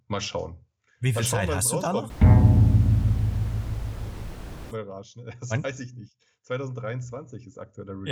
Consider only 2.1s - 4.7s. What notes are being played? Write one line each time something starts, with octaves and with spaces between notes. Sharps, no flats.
A1 F2 G#2 B2